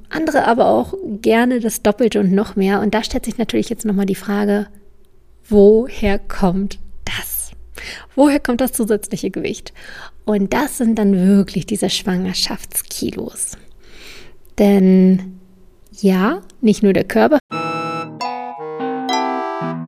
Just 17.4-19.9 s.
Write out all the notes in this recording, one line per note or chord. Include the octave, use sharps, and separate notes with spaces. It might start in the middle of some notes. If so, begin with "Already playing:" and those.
A#2 D#3 E3 E6
B3 F5 G#5 B5
D#3
C4 A#4 G5
E4 G4 F#5 A5
E3 B3